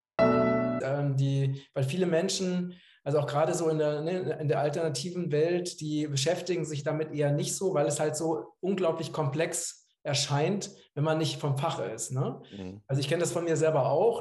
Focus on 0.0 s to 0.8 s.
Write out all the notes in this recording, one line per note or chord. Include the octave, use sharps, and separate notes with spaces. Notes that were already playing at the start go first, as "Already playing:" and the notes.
B2 F#3 A3 D4 E5